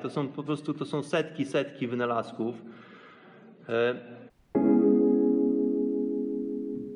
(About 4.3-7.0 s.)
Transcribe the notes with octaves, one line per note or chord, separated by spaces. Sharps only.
G#3 B3 C#4 E4 G#4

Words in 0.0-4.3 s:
To są po prostu to są setki, setki wynalazków. E,